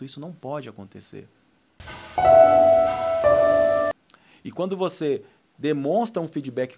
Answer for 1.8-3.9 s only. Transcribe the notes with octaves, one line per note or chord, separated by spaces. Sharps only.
F#5
E5
D5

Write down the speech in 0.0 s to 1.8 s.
isso não pode acontecer.